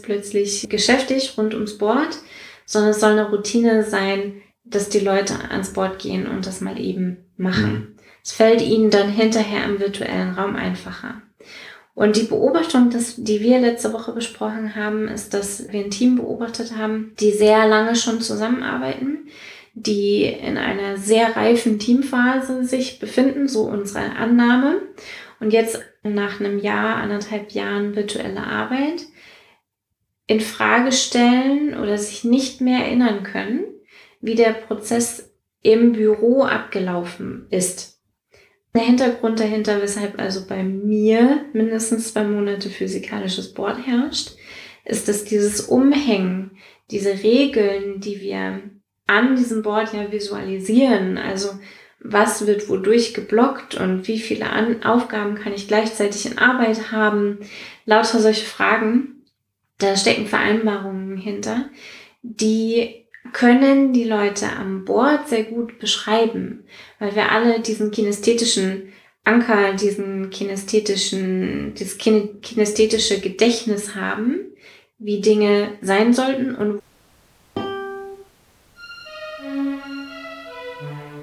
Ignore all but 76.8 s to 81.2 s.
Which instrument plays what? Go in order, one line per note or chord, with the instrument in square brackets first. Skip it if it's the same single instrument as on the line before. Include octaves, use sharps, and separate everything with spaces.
[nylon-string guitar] G4
[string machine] F6
D#5
C#4
F6
E5
B4
D3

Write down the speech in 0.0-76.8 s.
plötzlich geschäftig rund ums Board, sondern es soll eine Routine sein, dass die Leute ans Board gehen und das mal eben machen. Mhm. Es fällt ihnen dann hinterher im virtuellen Raum einfacher. Und die Beobachtung, das, die wir letzte Woche besprochen haben, ist, dass wir ein Team beobachtet haben, die sehr lange schon zusammenarbeiten, die in einer sehr reifen Teamphase sich befinden, so unsere Annahme. Und jetzt nach einem Jahr, anderthalb Jahren virtuelle Arbeit in Frage stellen oder sich nicht mehr erinnern können, wie der Prozess im Büro abgelaufen ist. Der Hintergrund dahinter, weshalb also bei mir mindestens zwei Monate physikalisches Board herrscht, ist, dass dieses Umhängen, diese Regeln, die wir an diesem Board ja visualisieren, also was wird wodurch geblockt und wie viele an Aufgaben kann ich gleichzeitig in Arbeit haben, lauter solche Fragen, da stecken Vereinbarungen hinter, die können die Leute am Board sehr gut beschreiben, weil wir alle diesen kinästhetischen Anker, diesen kinästhetischen, dieses kin kinästhetische Gedächtnis haben, wie Dinge sein sollten und